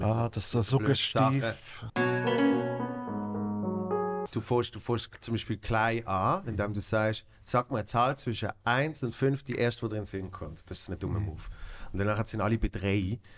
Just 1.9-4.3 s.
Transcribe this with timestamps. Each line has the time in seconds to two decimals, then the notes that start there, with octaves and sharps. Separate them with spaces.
1.96 B2 F#3
2.24 A#3 B3
2.38 C#4
2.52 B2
2.80 B3
3.08 G#2
3.35 G#2
3.63 F#3
3.91 G#4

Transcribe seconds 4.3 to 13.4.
Du fährst, du fährst zum Beispiel klein an, indem du sagst, sag mal eine Zahl zwischen 1 und 5, die erste, die dir in den Sinn kommt. Das ist ein dummer Mhm. Move. Und danach sind alle bei 3,